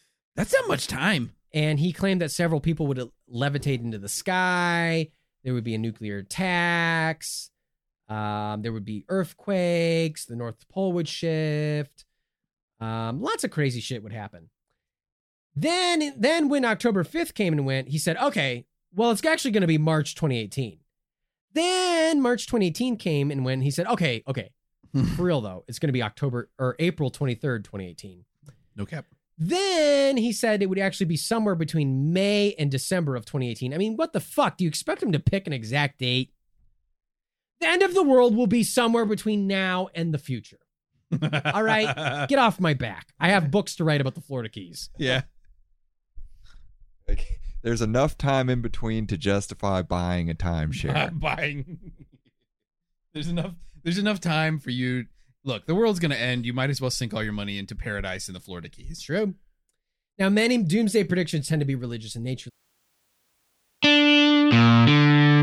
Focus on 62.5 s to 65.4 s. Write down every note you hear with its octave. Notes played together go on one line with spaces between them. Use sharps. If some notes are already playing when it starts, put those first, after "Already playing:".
D4
A#2
D3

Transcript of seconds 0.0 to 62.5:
That's not much time. And he claimed that several people would levitate into the sky. There would be a nuclear attacks. Um, there would be earthquakes. The North Pole would shift. Um, lots of crazy shit would happen. Then, then when October 5th came and went, he said, okay, well, it's actually going to be March 2018. Then March 2018 came and went. He said, okay, okay, for real though, it's going to be October or April 23rd, 2018. No cap. Then he said it would actually be somewhere between May and December of 2018. I mean, what the fuck? Do you expect him to pick an exact date? The end of the world will be somewhere between now and the future. All right, get off my back. I have books to write about the Florida Keys. Yeah. Like, there's enough time in between to justify buying a timeshare. Buying. there's enough. There's enough time for you. Look, the world's gonna end. You might as well sink all your money into paradise in the Florida Keys. True. Now, many doomsday predictions tend to be religious in nature.